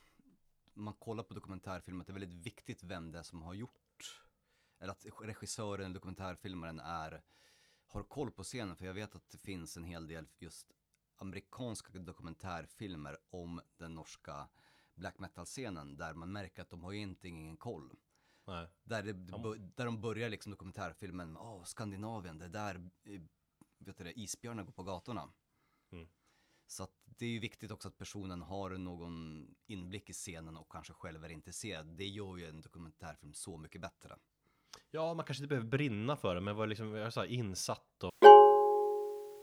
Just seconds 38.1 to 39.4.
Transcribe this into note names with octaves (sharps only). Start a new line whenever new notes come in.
F#4 G#4 C#5 G#5 C6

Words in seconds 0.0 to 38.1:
man kollar på dokumentärfilmer, att det är väldigt viktigt vem det är som har gjort, eller att regissören eller dokumentärfilmaren är, har koll på scenen, för jag vet att det finns en hel del just amerikanska dokumentärfilmer om den norska black metal-scenen, där man märker att de har egentligen ingen koll. Nej. Där, det, där de börjar liksom dokumentärfilmen, åh, Skandinavien, det är där eh, vet du det, isbjörnar går på gatorna. Så att det är ju viktigt också att personen har någon inblick i scenen och kanske själv är intresserad. Det gör ju en dokumentärfilm så mycket bättre. Ja, man kanske inte behöver brinna för det, men vara liksom, jag här, insatt och